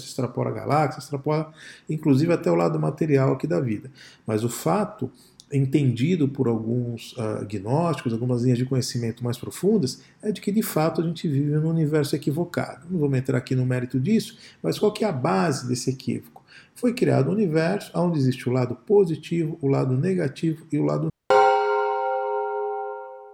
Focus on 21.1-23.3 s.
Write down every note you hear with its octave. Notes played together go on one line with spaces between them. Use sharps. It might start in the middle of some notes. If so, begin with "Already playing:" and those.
G#4 C5 G5 A#5 C6 F6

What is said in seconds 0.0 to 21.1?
se extrapola a galáxia, se extrapola inclusive até o lado material aqui da vida. Mas o fato entendido por alguns uh, gnósticos, algumas linhas de conhecimento mais profundas, é de que de fato a gente vive num universo equivocado. Não vamos entrar aqui no mérito disso, mas qual que é a base desse equívoco? Foi criado um universo onde existe o lado positivo, o lado negativo e o lado